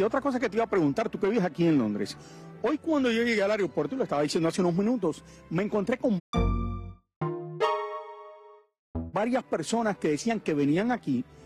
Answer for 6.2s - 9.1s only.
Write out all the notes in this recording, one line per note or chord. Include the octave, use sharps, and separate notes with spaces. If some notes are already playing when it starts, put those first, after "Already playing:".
G1 F#2 F3 A#3 D6
D#3 F4
G#4 A4 D#5 A#5 C#6
E2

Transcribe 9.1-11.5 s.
varias personas que decían que venían aquí